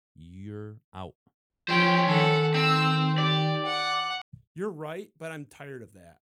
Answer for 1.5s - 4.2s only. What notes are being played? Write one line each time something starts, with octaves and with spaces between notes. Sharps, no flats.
F3 C#4 C5 G5
D#3 A4 F#5
C4 E6
G4 D5
F#5